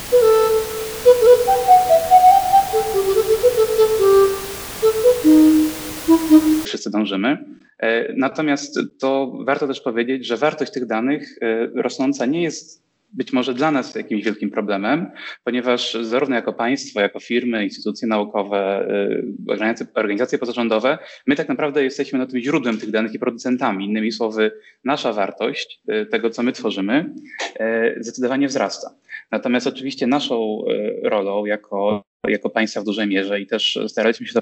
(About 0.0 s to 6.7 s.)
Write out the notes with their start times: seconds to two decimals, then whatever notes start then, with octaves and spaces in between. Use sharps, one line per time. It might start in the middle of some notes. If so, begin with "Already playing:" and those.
0.12 B4
0.22 A4
1.05 B4
1.21 A4
1.26 B4
1.47 G5
1.68 F#5
1.89 E5
2.11 F#5
2.22 F#5
2.31 G5
2.52 G5
2.73 A4
2.94 G4
3.06 G4
3.15 A4
3.29 A4
3.43 B4
3.56 A4
3.77 A4
3.99 G4
4.82 A4
5.04 B4
5.24 D#4
6.08 E4
6.29 D#4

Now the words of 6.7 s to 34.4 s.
wszyscy dążymy. Natomiast to warto też powiedzieć, że wartość tych danych rosnąca nie jest być może dla nas jakimś wielkim problemem, ponieważ zarówno jako państwo, jako firmy, instytucje naukowe, y, organizacje, organizacje pozarządowe, my tak naprawdę jesteśmy na tym źródłem tych danych i producentami. Innymi słowy, nasza wartość y, tego, co my tworzymy, y, zdecydowanie wzrasta. Natomiast oczywiście naszą rolą jako jako państwa w dużej mierze i też staraliśmy się to